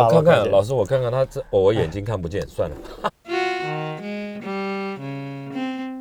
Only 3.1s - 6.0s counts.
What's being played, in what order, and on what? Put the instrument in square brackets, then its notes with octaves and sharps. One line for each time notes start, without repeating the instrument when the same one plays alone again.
[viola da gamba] F4 F#4
D#3
G#3
G3
C#3
C4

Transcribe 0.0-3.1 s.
巴洛克建筑。老师，我看看他这，我眼睛看不见，算了。